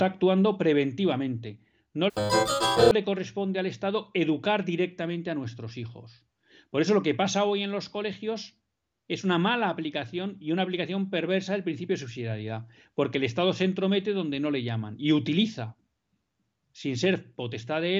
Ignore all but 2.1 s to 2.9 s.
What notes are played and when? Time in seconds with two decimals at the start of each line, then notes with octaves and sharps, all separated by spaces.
2.17 G#2
2.30 A2 C5 B5
2.46 C#4 D#5 D6
2.60 E4 G4 G#4 C#5
2.77 D#2 A#2 A3 B3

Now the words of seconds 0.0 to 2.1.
actuando preventivamente. No